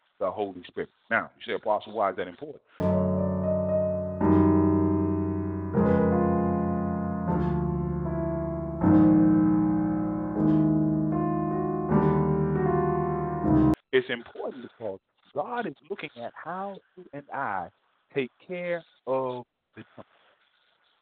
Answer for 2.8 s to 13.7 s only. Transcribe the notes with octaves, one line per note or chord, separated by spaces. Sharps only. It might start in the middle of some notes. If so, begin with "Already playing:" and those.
Already playing: F#2 D3 F#3 A3 D#5
C#5
D5
D#5
D#5
F#2 D#3 G3
F2 C#3 F3 G#3 A#4
B4
A#4
F4
D2 D3 F3
E4
A#1 G#2 D#3
D#2 D#3 G#3 E4
F4
F#4
D#2 D3 G3
F#4
F4
C#2 C3 D#3 G3